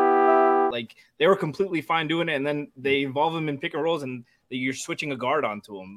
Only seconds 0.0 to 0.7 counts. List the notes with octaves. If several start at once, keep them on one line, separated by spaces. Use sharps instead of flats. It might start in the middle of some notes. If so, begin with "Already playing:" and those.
Already playing: B3 E4 G4
E5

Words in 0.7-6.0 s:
Like they were completely fine doing it, and then they mm-hmm. involve him in pick and rolls, and you're switching a guard onto him.